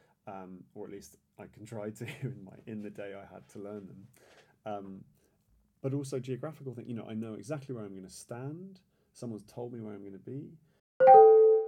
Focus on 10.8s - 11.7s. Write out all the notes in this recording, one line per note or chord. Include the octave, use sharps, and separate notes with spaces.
C5
G5
A4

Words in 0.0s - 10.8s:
um, or at least I can try to in my in the day I had to learn them. Um, but also geographical thing. You know, I know exactly where I'm going to stand. Someone's told me where I'm going to be.